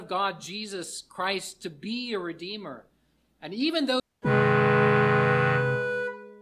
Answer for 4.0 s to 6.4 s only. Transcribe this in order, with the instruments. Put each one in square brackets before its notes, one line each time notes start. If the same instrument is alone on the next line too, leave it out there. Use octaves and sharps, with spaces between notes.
[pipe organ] G2 D#3 [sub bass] C3 [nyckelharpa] G#3 [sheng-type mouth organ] B4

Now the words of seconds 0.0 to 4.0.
of God, Jesus Christ, to be a Redeemer. And even though